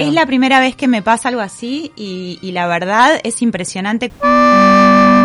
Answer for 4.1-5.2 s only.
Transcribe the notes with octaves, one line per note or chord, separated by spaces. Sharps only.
B3 D5
G3
B3
B3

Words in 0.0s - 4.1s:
es la primera vez que me pasa algo así y, y la verdad es impresionante